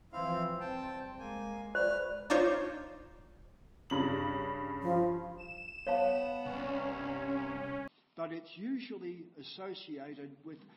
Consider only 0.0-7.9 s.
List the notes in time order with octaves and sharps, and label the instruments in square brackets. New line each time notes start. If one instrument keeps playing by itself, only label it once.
[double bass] E3 F3 [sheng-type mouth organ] C4 E4 F5
[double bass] C2 C4 [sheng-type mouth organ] G5 A5
[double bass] G#3 [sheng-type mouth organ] A#3 G#5
[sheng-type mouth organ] B4 F6 [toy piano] C5 [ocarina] D5
[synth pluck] D4 D#4 F4 C5 C#5
[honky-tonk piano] G2 C#3 F#7
[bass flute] F3
[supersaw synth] E7
[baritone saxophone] B3 [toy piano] C#5 F5 A5
[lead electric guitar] C2 [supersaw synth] C#4
[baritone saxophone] G2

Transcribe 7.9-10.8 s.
but it's usually associated with